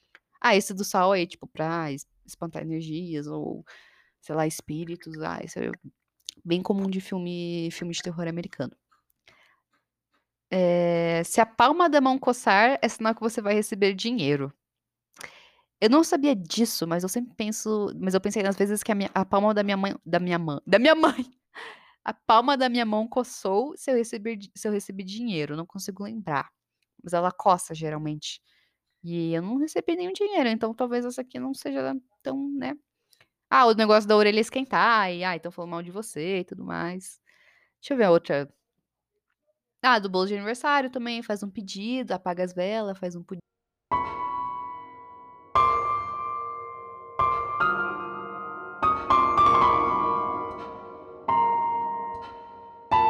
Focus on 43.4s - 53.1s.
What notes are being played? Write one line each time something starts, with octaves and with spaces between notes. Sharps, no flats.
B5 C#6
C6 D6
C6 D6
D#6 F6
C#6 D#6
C6 D6
D6
C#6
C6
B5 C#6
A#5 C6
A5 B5